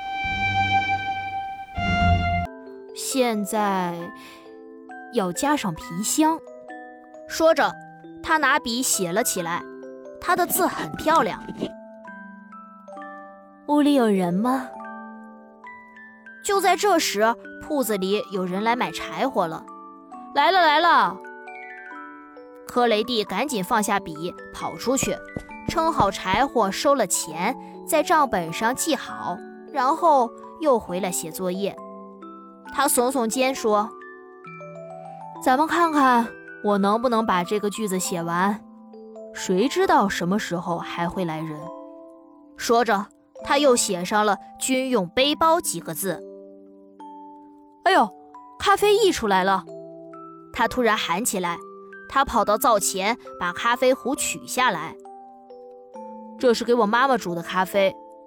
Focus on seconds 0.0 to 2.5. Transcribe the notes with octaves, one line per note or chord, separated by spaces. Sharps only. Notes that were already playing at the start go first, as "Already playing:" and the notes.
Already playing: G5
G2
G2 F5
F2
F2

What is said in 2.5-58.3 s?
现在要加上皮箱。说着，他拿笔写了起来，他的字很漂亮。屋里有人吗？就在这时，铺子里有人来买柴火了。来了来了！科雷蒂赶紧放下笔，跑出去，称好柴火，收了钱，在账本上记好，然后又回来写作业。他耸耸肩说：“咱们看看我能不能把这个句子写完。谁知道什么时候还会来人？”说着，他又写上了“军用背包”几个字。哎呦，咖啡溢出来了！他突然喊起来，他跑到灶前，把咖啡壶取下来。这是给我妈妈煮的咖啡。